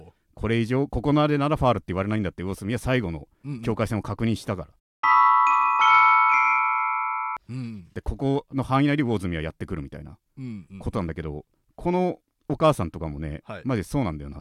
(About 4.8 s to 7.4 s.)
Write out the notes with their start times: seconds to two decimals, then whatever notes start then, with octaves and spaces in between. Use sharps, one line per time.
5.03 A5 B5 C#6 D#6 E6 B6
5.47 D6 D#7
5.79 A5 B5 E6 F6 C#7 G7
6.30 C7 D7 D#7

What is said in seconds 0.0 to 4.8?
これ以上ここまでならファールって言われないんだって魚住は最後のうん境界線を確認したから。